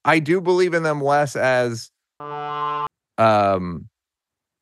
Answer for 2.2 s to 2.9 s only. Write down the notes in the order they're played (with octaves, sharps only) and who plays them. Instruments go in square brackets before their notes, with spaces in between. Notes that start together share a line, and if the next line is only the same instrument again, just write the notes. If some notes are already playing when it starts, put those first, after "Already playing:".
Already playing: [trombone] D3
[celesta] F#5 A5
A5 C6